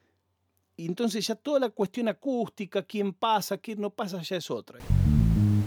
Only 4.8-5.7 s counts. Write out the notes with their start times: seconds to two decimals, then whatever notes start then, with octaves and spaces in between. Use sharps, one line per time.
4.90 F#1
5.05 D2
5.17 A1
5.36 G#2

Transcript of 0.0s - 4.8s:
y entonces ya toda la cuestión acústica, quién pasa, quién no pasa, ya es otra,